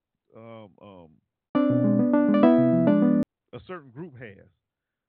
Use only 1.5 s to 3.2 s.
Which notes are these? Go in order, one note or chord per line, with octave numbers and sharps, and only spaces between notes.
C4 D4 D5
B2
G#3
B3
D4
G#3
D5
B3 E4 E5
C3
F3
G#3 D4 D5
B3